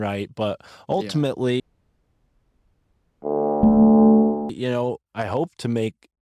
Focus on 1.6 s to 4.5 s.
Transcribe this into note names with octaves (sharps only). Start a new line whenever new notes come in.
D2
A3